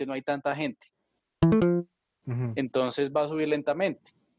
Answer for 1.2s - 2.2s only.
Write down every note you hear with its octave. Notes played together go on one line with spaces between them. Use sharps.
E3
A3
F3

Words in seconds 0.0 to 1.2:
no hay tanta gente.